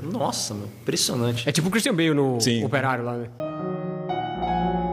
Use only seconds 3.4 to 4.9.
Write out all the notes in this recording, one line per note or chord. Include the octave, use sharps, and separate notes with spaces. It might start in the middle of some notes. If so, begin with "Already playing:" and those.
Already playing: D#3 D#5
F#3
F#3
A#2 F#5
A#1
F#5
G#5
F#3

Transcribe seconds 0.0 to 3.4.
Nossa, meu, impressionante. É tipo o Christian Bale no Sim. Operário lá, né?